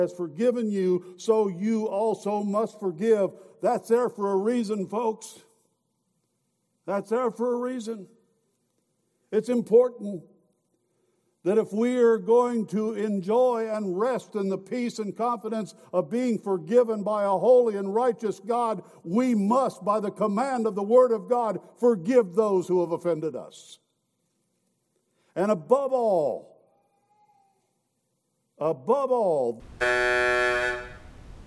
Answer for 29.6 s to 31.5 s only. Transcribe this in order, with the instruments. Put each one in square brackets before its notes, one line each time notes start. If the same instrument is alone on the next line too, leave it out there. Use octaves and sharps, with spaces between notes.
[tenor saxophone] B2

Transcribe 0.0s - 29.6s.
has forgiven you, so you also must forgive. That's there for a reason, folks. That's there for a reason. It's important that if we are going to enjoy and rest in the peace and confidence of being forgiven by a holy and righteous God, we must, by the command of the Word of God, forgive those who have offended us. And above all, above all,